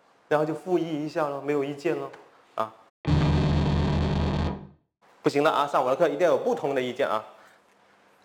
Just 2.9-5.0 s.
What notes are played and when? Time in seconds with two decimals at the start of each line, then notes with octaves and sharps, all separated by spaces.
3.07 D#1 A1 E2 D3